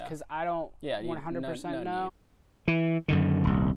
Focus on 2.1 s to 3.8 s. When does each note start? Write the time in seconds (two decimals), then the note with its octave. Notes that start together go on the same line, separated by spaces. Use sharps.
2.68 E3
3.08 F#2 D3 D#3
3.44 D#1 C2